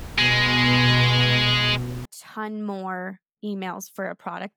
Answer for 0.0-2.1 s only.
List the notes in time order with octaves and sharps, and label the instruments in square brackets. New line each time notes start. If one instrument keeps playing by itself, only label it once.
[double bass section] B2 [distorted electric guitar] G#3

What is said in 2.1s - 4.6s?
ton more emails for a product